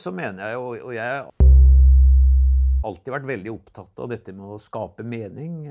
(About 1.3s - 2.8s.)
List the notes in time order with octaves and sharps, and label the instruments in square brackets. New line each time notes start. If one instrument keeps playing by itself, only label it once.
[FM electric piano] C2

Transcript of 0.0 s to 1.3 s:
så mener jeg, og jeg har